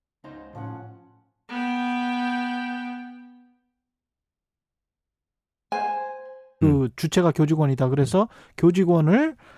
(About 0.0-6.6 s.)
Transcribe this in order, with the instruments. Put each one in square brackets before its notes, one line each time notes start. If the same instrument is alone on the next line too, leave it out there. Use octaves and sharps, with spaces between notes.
[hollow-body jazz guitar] C#2 D#4 C5
[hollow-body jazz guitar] A2 [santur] F3 C#4 F#5
[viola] B3 G5
[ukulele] C5 G#5